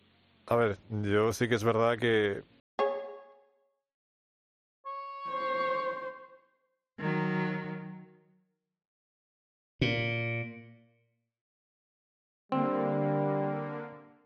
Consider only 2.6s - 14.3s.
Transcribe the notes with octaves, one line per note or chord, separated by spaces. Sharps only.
G#4 C#5
C#5
C5
D#3 F#3
A#2
D3 G3 A#3 C4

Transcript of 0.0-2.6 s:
A ver, yo sí que es verdad que